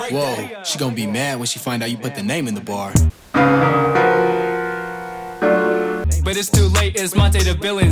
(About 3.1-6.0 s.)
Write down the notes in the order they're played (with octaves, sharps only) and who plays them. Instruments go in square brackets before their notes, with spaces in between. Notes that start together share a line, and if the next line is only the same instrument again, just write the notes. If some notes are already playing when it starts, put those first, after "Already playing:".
[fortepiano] C#2 G#2 C#3 B4 F5
D2 A#4
F3 F4 F#4 A#4 B4
F#3 A3 D4 F4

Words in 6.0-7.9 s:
But it's too late, it's Monte the villain.